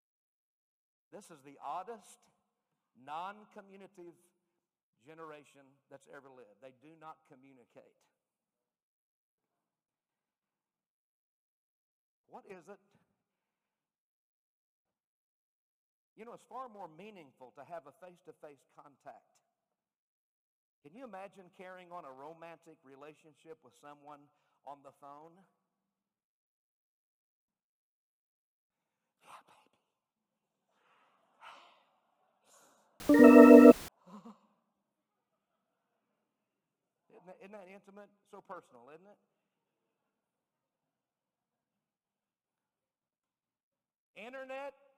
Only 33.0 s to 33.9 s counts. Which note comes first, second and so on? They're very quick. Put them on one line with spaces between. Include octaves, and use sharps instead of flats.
D4 A#4 B3 E5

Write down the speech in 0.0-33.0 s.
This is the oddest, non communicative generation that's ever lived. They do not communicate. What is it? You know, it's far more meaningful to have a face to face contact. Can you imagine carrying on a romantic relationship with someone on the phone? Yeah, baby.